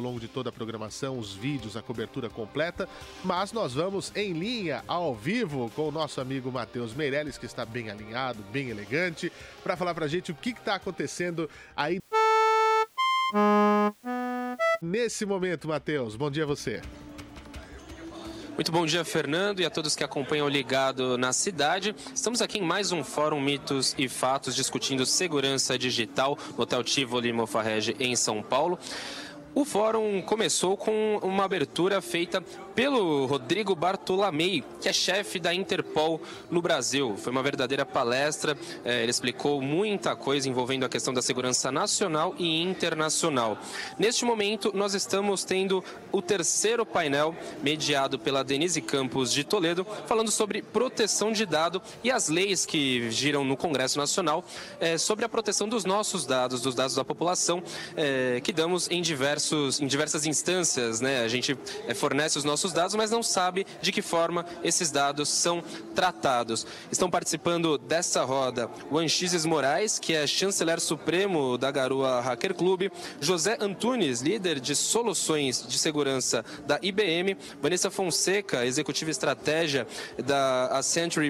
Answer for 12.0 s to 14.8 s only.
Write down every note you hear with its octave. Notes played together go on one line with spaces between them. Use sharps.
A4
C6
G#3
B3
E5